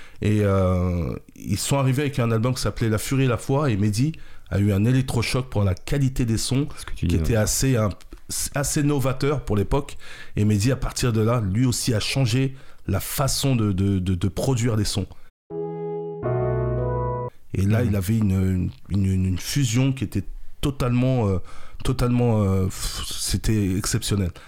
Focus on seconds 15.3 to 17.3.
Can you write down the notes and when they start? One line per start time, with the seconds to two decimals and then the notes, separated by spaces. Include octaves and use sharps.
15.51 E3 G#4
16.23 B1 B2 A3 F4 F#4 D#5
16.78 A3 B4